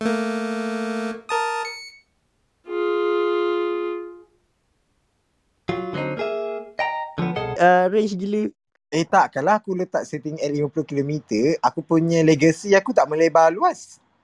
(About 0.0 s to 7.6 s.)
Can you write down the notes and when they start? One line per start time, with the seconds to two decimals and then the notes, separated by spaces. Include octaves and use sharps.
0.01 A3 A#3
1.29 A#4 A5 D#6
1.65 C#7
2.68 F4 G#4
5.69 F#3 F4
5.93 D3 F#3 G#3 C4 D#4
6.17 A#3 G#4 E5
6.79 D#5 G5 A#5
7.18 D3 F3 F#3 B3
7.36 C2 B2 G#4 A4 D#5 F#5